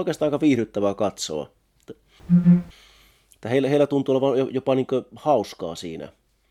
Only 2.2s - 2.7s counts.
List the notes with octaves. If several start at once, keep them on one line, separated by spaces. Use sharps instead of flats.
F3
F3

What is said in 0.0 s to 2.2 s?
oikeastaan aika viihdyttävää katsoa.